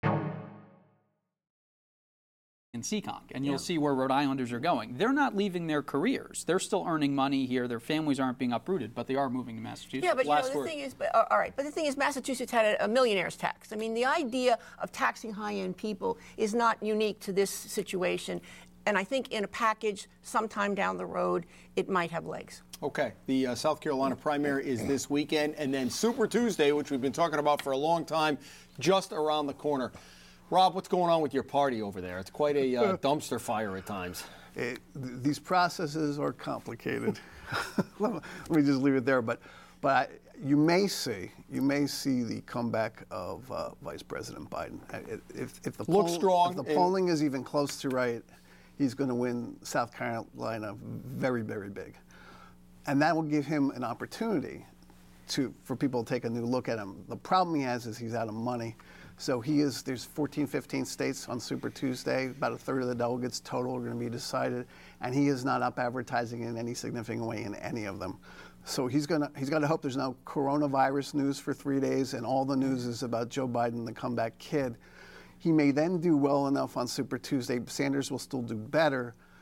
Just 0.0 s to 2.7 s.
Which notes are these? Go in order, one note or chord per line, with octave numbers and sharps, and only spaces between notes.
A2 D3 D#3 F#3 G#3